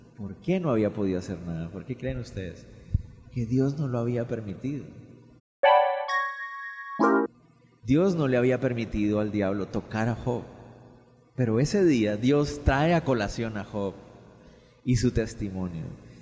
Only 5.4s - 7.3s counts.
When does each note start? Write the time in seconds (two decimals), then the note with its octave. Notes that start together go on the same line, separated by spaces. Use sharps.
5.63 C#5 D5 F#5 G5 A5 B5
6.08 C#6 G#6 A#6
6.99 A3 C#4 E4 F4 G4 A#4